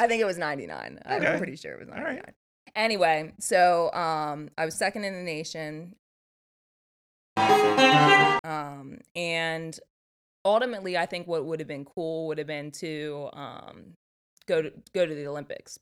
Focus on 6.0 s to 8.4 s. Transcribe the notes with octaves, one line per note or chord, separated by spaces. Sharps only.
G#2
G#4
G#2
C4
D3
G4
A#3